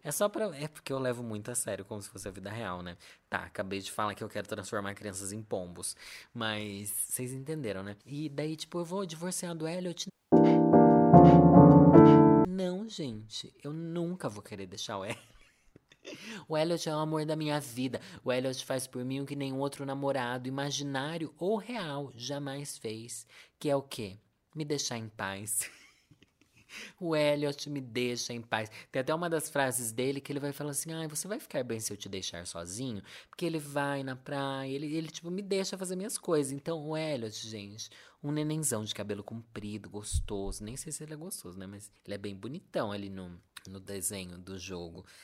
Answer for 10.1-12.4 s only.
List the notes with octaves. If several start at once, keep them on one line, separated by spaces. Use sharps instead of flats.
E3 A#3 D4 G4
E3 A#3 D4 G4
E2 D3 F3 C#4 F4
E2 D3 F3 C#4 F4
D3 A3 E4 A4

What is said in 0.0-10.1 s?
É só pra. É porque eu levo muito a sério, como se fosse a vida real, né? Tá, acabei de falar que eu quero transformar crianças em pombos. Mas vocês entenderam, né? E daí, tipo, eu vou divorciar do Elliot?